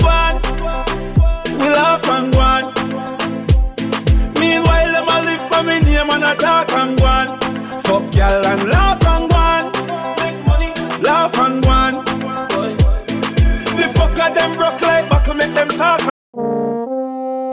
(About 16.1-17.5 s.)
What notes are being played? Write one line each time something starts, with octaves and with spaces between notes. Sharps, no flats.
D3 G#3 A#3
C4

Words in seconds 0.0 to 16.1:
go on We laugh and go on. Meanwhile them a live for me name and a talk and go on Fuck y'all and laugh and talk